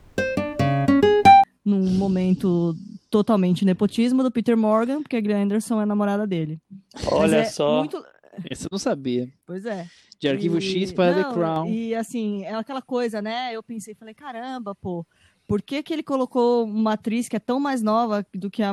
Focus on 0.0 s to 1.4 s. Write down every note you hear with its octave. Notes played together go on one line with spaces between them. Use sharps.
C5
D4
C#3
C#4
G#4
G5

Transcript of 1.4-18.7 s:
num momento totalmente nepotismo do Peter Morgan, porque a Gillian Anderson é namorada dele. Olha é só. Muito... Esse eu não sabia. Pois é. De arquivo e... X para não, The Crown. E assim, é aquela coisa, né? Eu pensei, falei, caramba, pô, por que, que ele colocou uma atriz que é tão mais nova do que a